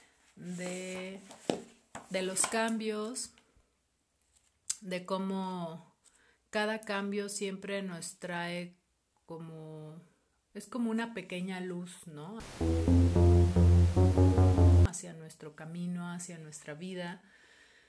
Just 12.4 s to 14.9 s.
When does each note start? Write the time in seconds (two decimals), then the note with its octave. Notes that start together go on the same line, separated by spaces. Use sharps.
12.61 E2
12.88 F2
13.15 F2
13.56 F2
13.96 F#2
14.18 F#2
14.37 F#2
14.58 F2